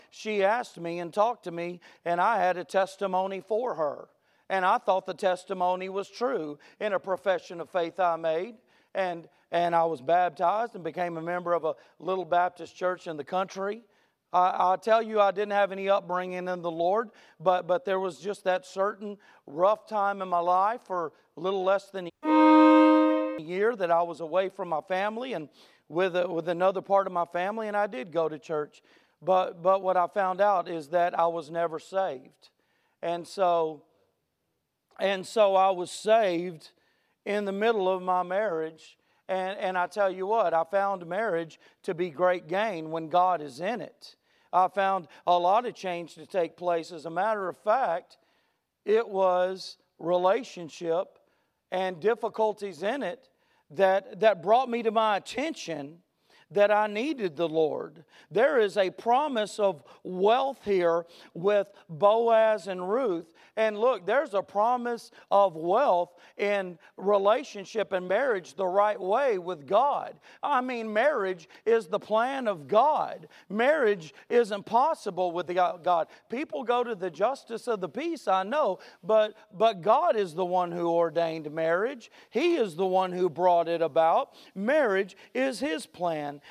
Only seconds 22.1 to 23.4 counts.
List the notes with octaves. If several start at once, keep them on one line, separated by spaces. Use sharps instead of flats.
D#4 C5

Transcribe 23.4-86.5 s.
year that I was away from my family and with, a, with another part of my family, and I did go to church. But, but what I found out is that I was never saved. And so, and so I was saved in the middle of my marriage and, and I tell you what, I found marriage to be great gain when God is in it. I found a lot of change to take place. As a matter of fact, it was relationship and difficulties in it that, that brought me to my attention that I needed the Lord. There is a promise of wealth here with Boaz and Ruth. And look, there's a promise of wealth in relationship and marriage the right way with God. I mean, marriage is the plan of God. Marriage isn't possible with God. People go to the justice of the peace, I know, but, but God is the one who ordained marriage. He is the one who brought it about. Marriage is His plan.